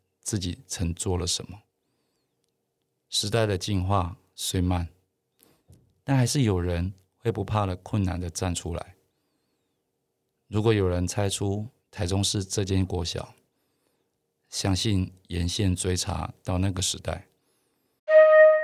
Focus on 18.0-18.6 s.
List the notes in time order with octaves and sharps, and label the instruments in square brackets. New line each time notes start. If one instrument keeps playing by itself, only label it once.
[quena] D#5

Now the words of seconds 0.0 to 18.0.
自己曾做了什么。时代的进化虽慢，但还是有人会不怕了困难的站出来。如果有人猜出台中市这间国小，相信沿线追查到那个时代，